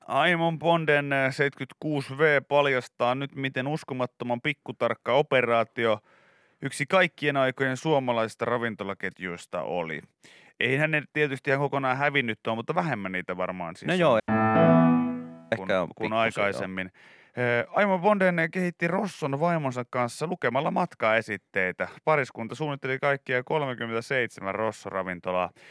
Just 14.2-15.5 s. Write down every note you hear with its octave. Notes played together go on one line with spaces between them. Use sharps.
A2
E3 B3 E4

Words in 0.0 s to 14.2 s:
Aimon Bonden äh, 76V paljastaa nyt, miten uskomattoman pikkutarkka operaatio yksi kaikkien aikojen suomalaisista ravintolaketjuista oli. Ei ne tietysti ihan kokonaan hävinnyt ole, mutta vähemmän niitä varmaan siis No joo, on